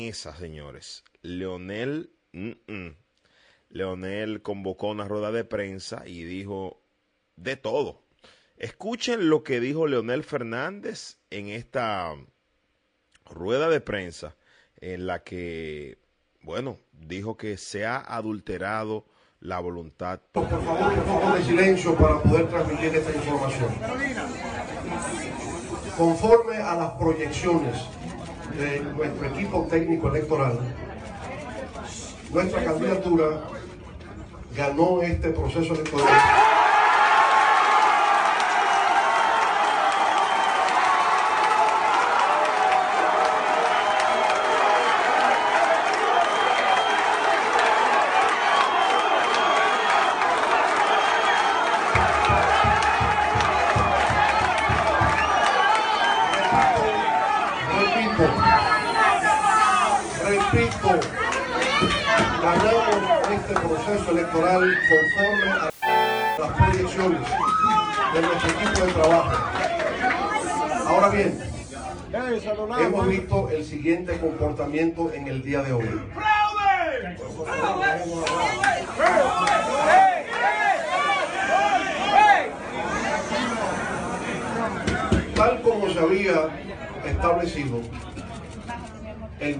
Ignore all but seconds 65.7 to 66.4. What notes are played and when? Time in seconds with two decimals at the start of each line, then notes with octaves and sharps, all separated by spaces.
65.82 B2 F#3 A3 G5 A5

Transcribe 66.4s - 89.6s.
las proyecciones de nuestro equipo de trabajo. Ahora bien, hemos visto el siguiente comportamiento en el día de hoy. Tal como se había establecido, el